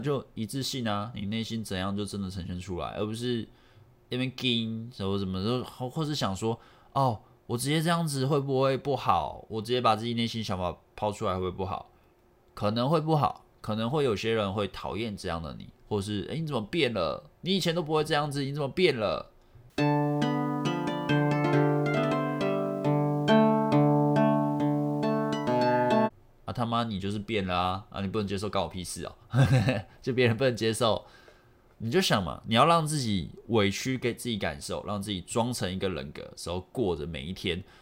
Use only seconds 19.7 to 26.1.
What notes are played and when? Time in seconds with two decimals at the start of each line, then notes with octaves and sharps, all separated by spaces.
19.78 D3 A5
20.22 B3 B5
20.65 F3 B5
20.87 D5
21.09 D3 C5
21.31 A4
21.44 F4
21.53 D3 G4
21.86 F5
21.94 B3 E5
22.03 D5
22.11 C5
22.41 G3 E5
22.84 D3
23.28 A3 G5
23.72 D3
24.16 A3
24.60 D3
25.03 A3 A5
25.32 B5
25.47 B2
25.61 A5
25.90 A3 A5